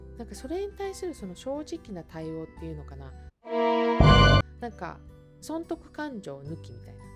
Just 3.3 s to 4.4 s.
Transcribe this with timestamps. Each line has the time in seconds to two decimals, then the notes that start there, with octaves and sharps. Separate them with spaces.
3.48 A#3 E4 A#4
4.00 G1 C#3 C6 D6 F#6